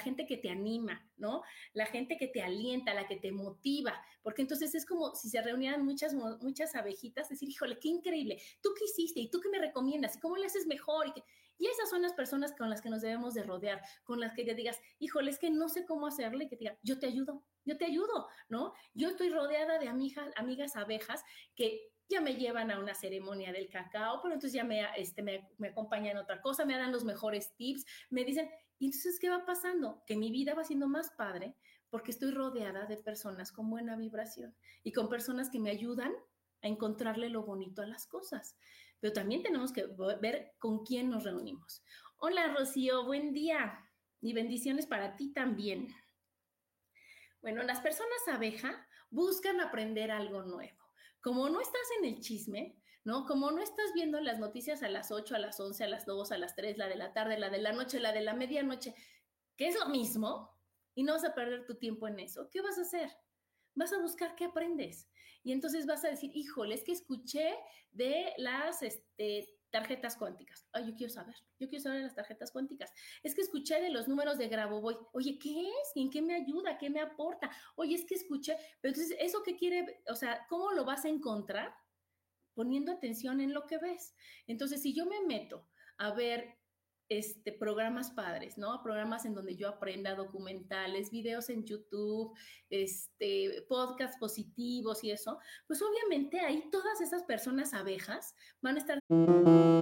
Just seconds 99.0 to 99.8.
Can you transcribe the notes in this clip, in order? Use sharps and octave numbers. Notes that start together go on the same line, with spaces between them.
E3
F3
E3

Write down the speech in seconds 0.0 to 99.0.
gente que te anima, ¿no? La gente que te alienta, la que te motiva, porque entonces es como si se reunieran muchas, muchas abejitas, decir, híjole, qué increíble, ¿tú qué hiciste? ¿Y tú qué me recomiendas? ¿Y cómo le haces mejor? Y, que, y esas son las personas con las que nos debemos de rodear, con las que te digas, híjole, es que no sé cómo hacerle, y que diga, yo te ayudo, yo te ayudo, ¿no? Yo estoy rodeada de amigas, amigas abejas que ya me llevan a una ceremonia del cacao, pero entonces ya me, este, me, acompañan en otra cosa, me dan los mejores tips, me dicen, y entonces, ¿qué va pasando? Que mi vida va siendo más padre porque estoy rodeada de personas con buena vibración y con personas que me ayudan a encontrarle lo bonito a las cosas. Pero también tenemos que ver con quién nos reunimos. Hola, Rocío, buen día y bendiciones para ti también. Bueno, las personas abeja buscan aprender algo nuevo. Como no estás en el chisme, ¿no? Como no estás viendo las noticias a las 8, a las 11, a las 2, a las 3, la de la tarde, la de la noche, la de la medianoche, que es lo mismo, y no vas a perder tu tiempo en eso, ¿qué vas a hacer? Vas a buscar qué aprendes. Y entonces vas a decir, híjole, es que escuché de las este, tarjetas cuánticas. Ay, yo quiero saber, yo quiero saber de las tarjetas cuánticas. Es que escuché de los números de Grabovoi. Oye, ¿qué es? ¿En qué me ayuda? ¿Qué me aporta? Oye, es que escuché, pero entonces, ¿eso qué quiere? O sea, ¿cómo lo vas a encontrar? Poniendo atención en lo que ves. Entonces, si yo me meto a ver este, programas padres, ¿no? Programas en donde yo aprenda documentales, videos en YouTube, este, podcasts positivos y eso, pues obviamente ahí todas esas personas abejas van a estar